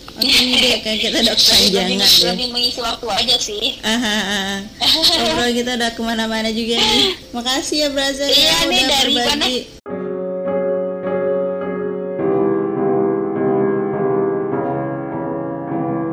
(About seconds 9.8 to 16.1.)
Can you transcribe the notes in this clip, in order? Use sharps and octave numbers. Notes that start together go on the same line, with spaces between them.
F#3 C#4 G#4
F#3 C#4 G#4
F#3 C#4 G#4
F#3 C#4 G#4
C#2 C3 E3 G#3 D#4
C#2 C3 E3 G#3 D#4
C#2 C3 E3 G#3 D#4
C#2 C3 E3 G#3 D#4
C#2 C#3 E3
C#2 C#3 E3
C#2 C#3 E3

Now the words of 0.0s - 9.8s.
Oke deh, kayak kita udah kepanjangan deh. Lebih mengisi waktu aja sih. Aha, aha. Ngobrol kita udah ke mana-mana juga nih. Makasih ya Braza iya, ya nih, dari berbagi. Mana?